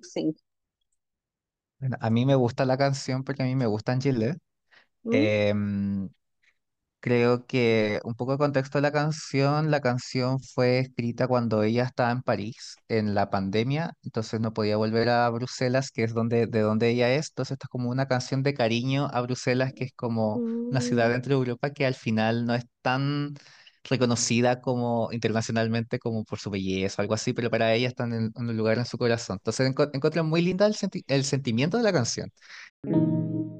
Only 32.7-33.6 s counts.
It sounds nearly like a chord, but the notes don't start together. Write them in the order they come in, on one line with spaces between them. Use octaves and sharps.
C#3 G#3 E3 D#4 A#2